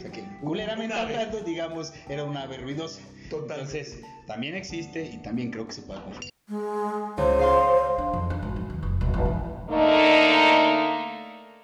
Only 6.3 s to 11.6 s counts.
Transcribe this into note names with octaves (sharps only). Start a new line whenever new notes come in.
G#3
C#2 C5
G#4 F5 C6
D4
F2
D4
G#1
F#2
D#2
F1
D#1
G#1
D#3
D3 A3 A#3 D#4